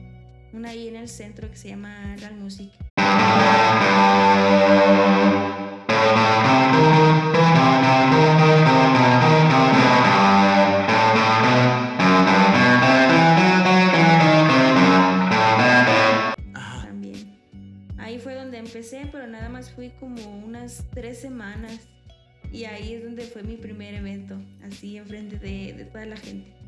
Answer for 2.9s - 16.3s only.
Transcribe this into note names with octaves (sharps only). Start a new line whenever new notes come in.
G2
A2
G2
A2
G2
A2
A2
C3
D#3
D#3
E3
C3
C3
D#3
D#3
C3
B2
D#3
C3
A2
B2
G2
A2
A2
B2
F#2
G2
B2
C3
E3
F#3
F#3
E3
D#3
C3
F#2
A2
B2
A2